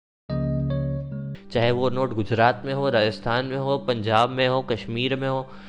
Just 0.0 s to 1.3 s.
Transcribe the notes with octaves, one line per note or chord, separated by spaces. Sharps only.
C#2 C#3 F3 A#3 D#5
C#5
C#3 G#3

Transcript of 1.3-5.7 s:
चाहे वो नोट गुजरात में हो, राजस्थान में हो, पंजाब में हो, कश्मीर में हो